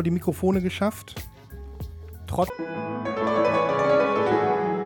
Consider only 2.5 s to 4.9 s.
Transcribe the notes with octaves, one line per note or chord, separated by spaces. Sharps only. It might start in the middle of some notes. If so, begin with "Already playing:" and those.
Already playing: B4
E3
A2
B3
A2 C#5
A4
A2
D5
E3 C#5
B4
E3 C#5
C#3 D5
D5
C#4
C#5
G#3 B4
A2 A4
F#4
E3 G#4
E3
F#3